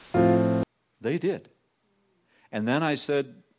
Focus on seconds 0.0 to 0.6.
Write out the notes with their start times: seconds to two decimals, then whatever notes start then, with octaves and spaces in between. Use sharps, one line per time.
0.14 A2 F3 C4 F4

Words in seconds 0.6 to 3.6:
They did. And then I said,